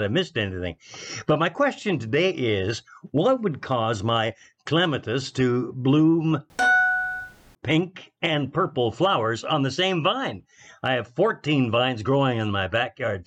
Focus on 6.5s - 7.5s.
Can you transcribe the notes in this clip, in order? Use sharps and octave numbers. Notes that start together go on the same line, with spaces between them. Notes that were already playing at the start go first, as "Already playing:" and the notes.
F#5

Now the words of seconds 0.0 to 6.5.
have missed anything. But my question today is what would cause my clematis to bloom